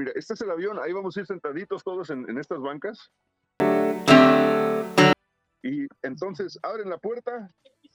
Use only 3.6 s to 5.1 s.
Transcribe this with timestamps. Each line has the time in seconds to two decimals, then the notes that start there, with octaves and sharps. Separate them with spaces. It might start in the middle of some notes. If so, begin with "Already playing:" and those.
Already playing: D3 F#3 A3 G4
4.08 D3 F#3 A3 C4 G4
4.98 D3 F#3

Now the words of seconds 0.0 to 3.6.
Mira, este es el avión. Ahí vamos a ir sentaditos todos en, en estas bancas.